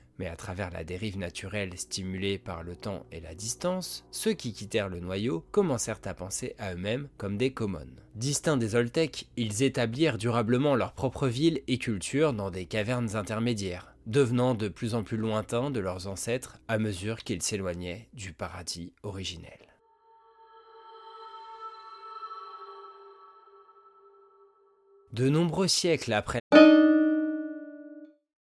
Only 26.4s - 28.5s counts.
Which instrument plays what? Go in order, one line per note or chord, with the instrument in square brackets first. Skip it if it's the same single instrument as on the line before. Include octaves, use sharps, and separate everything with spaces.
[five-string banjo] D4 D#4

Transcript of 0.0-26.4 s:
mais à travers la dérive naturelle stimulée par le temps et la distance, ceux qui quittèrent le noyau commencèrent à penser à eux-mêmes comme des commons. Distincts des Oltecs, ils établirent durablement leur propre ville et culture dans des cavernes intermédiaires, devenant de plus en plus lointains de leurs ancêtres à mesure qu'ils s'éloignaient du paradis originel. De nombreux siècles après